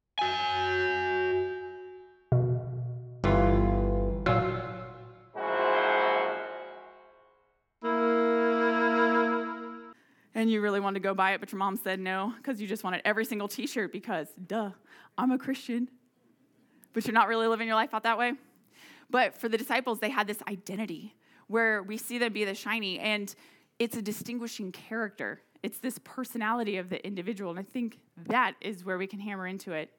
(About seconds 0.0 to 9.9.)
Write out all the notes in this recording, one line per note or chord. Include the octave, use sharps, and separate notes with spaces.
F#4 G#5
B2
G1 E3 F4
A#2 F#3 F4 E6
A#1 F#2 G#3 E4 F#4 C5
A#3 E4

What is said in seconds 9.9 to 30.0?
and you really wanted to go buy it, but your mom said no because you just wanted every single T-shirt because, duh, I'm a Christian but you're not really living your life out that way. But for the disciples, they had this identity where we see them be the shiny, and it's a distinguishing character. It's this personality of the individual. And I think that is where we can hammer into it.